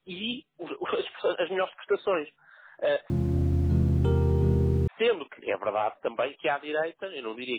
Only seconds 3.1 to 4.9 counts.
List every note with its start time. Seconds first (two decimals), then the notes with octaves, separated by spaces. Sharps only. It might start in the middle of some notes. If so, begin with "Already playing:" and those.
Already playing: E2 C3 E3 G#3 C#4 F4
3.34 E2
3.70 C3 E3 G#3
4.05 E2 G4 A#4
4.41 C3 E3 G#3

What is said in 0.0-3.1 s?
e as, as, melhores prestações. Uh,